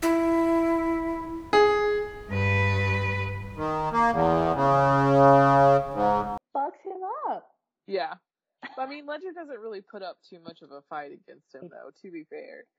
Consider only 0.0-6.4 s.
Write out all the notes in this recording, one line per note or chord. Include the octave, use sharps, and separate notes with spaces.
E4
G#4
G2 B4
D#3
A#3
E2
C#3
G#2